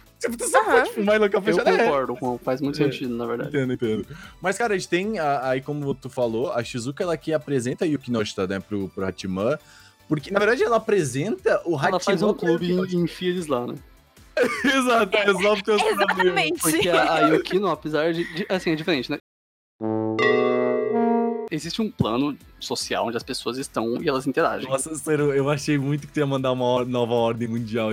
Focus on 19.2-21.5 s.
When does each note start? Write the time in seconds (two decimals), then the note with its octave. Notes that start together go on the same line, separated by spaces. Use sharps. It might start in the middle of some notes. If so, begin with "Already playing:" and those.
19.81 A2
20.19 B2 G#4 A4
20.92 A#3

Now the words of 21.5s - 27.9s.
Existe um plano social onde as pessoas estão e elas interagem. Nossa, Cero, eu achei muito que tu ia mandar uma or- nova ordem mundial.